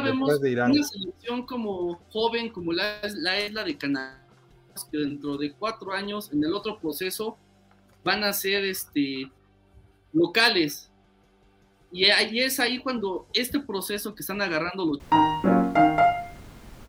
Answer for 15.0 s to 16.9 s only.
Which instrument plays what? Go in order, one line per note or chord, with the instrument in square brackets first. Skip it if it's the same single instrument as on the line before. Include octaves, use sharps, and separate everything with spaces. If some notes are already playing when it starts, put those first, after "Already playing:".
[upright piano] D#3 A#5
F#3 A#3 C#4 F4
D#3 F5
F5